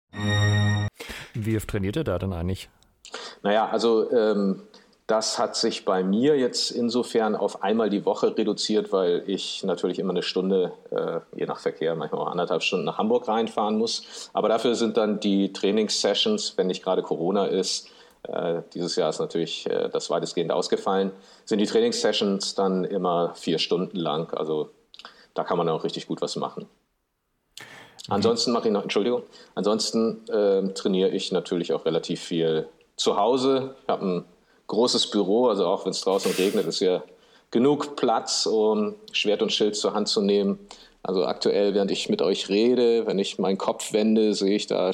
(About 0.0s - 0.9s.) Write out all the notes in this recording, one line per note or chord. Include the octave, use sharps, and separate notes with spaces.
E2 G#2 A#6